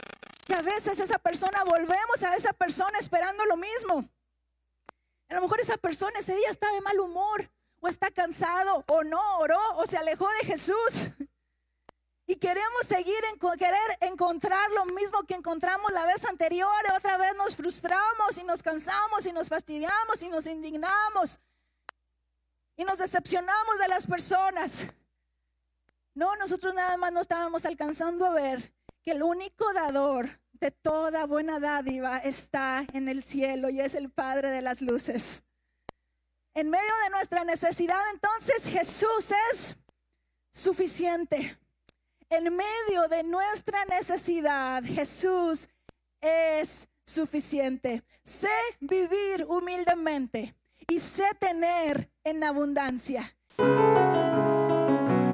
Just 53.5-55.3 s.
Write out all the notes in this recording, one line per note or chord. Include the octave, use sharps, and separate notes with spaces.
C#3 G#3 B4
A4
F#4
E4
C#3 G#3
E4
C#4
B2 F#3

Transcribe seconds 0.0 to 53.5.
Y a veces esa persona, volvemos a esa persona esperando lo mismo. A lo mejor esa persona ese día está de mal humor, o está cansado, o no oró, o se alejó de Jesús. Y queremos seguir en querer encontrar lo mismo que encontramos la vez anterior. Otra vez nos frustramos y nos cansamos y nos fastidiamos y nos indignamos. Y nos decepcionamos de las personas. No, nosotros nada más no estábamos alcanzando a ver que el único dador de toda buena dádiva está en el cielo y es el Padre de las luces. En medio de nuestra necesidad, entonces Jesús es suficiente. En medio de nuestra necesidad, Jesús es suficiente. Sé vivir humildemente y sé tener en abundancia.